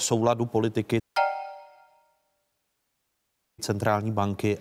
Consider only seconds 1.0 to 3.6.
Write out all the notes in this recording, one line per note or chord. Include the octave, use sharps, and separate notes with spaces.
D5 D#5 F#5 G5 A#5 F6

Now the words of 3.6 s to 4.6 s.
centrální banky